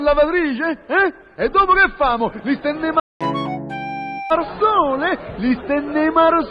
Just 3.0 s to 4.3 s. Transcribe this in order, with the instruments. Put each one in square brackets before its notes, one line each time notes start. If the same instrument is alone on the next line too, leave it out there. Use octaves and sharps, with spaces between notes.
[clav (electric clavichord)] C#2 C#3 E3 [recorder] B5
[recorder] C#6
F#5
G5